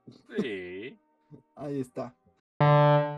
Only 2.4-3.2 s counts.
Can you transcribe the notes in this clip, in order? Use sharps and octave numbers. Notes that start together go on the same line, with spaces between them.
D3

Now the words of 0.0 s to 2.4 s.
Sí. Ahí está.